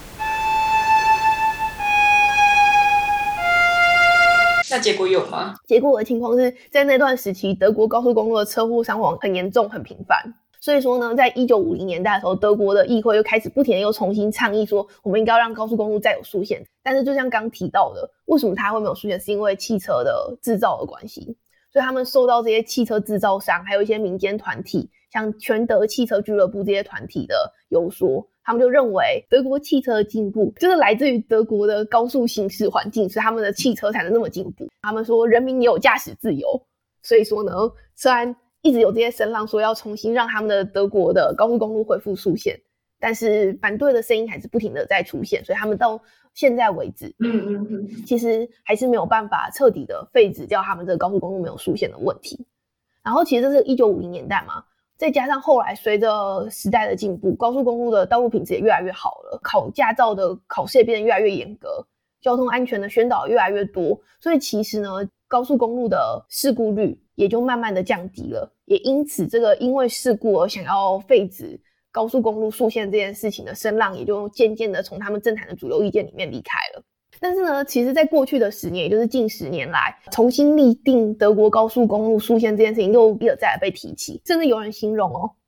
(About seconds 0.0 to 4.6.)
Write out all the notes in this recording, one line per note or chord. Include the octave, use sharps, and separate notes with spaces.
A5
G#5
F5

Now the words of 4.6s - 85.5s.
那结果有吗？结果的情况是在那段时期，德国高速公路的车祸伤亡很严重、很频繁。所以说呢，在一九五零年代的时候，德国的议会又开始不停的又重新倡议说，我们应该要让高速公路再有速线。但是就像刚提到的，为什么它会没有速线？是因为汽车的制造的关系。所以他们受到这些汽车制造商，还有一些民间团体，像全德汽车俱乐部这些团体的游说，他们就认为德国汽车的进步就是来自于德国的高速行驶环境，所以他们的汽车才能那么进步。他们说人民也有驾驶自由，所以说呢，虽然一直有这些声浪说要重新让他们的德国的高速公路恢复速线，但是反对的声音还是不停的在出现，所以他们到现在为止，嗯嗯嗯，其实还是没有办法彻底的废止掉他们这个高速公路没有速线的问题。然后其实这是一九五零年代嘛，再加上后来随着时代的进步，高速公路的道路品质也越来越好了，考驾照的考试也变得越来越严格，交通安全的宣导越来越多，所以其实呢，高速公路的事故率也就慢慢的降低了。也因此，这个因为事故而想要废止高速公路速线这件事情的声浪，也就渐渐的从他们政坛的主流意见里面离开了。但是呢，其实，在过去的十年，也就是近十年来，重新立定德国高速公路速线这件事情又一而再被提起，甚至有人形容哦，